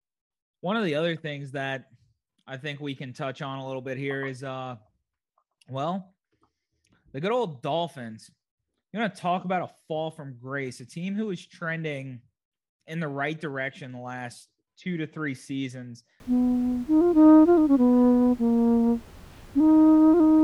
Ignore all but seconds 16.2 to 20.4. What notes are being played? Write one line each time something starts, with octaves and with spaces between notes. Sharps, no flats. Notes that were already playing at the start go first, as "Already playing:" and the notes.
B3
D#4
F4
D#4
F4
D#4
C#4
B3
A#3
C#4
D#4
F4
D#4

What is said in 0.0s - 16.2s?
One of the other things that I think we can touch on a little bit here is, uh, well, the good old Dolphins. You want to talk about a fall from grace, a team who is trending in the right direction the last two to three seasons